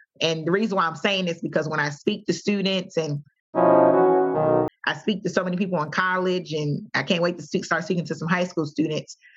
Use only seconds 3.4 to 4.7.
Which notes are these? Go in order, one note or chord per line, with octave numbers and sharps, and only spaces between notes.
B2 F3 C#4 D#4 E4
E3 C#4 F#4
B1 D#3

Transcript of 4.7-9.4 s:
i speak to so many people in college and i can't wait to speak, start speaking to some high school students